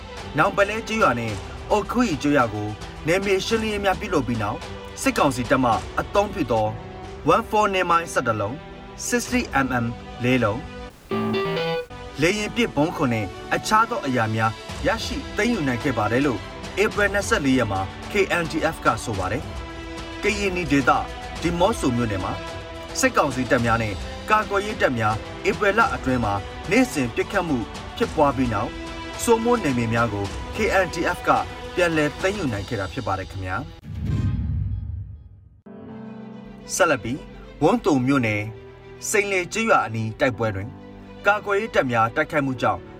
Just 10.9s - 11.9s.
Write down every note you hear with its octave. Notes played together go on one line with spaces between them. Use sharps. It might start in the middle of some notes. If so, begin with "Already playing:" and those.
A2 G4
G4
E3
B4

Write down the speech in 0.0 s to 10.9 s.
နောင်ပလဲကျွော်နှင့်အိုခူရီကျွော်ကိုနယ်မြေရှင်းလင်းရေးများပြုလုပ်ပြီးနောက်စစ်ကောင်စီတပ်မှအုံပြုသော 14နေမိုင်း17လုံး 60mm လေးလုံး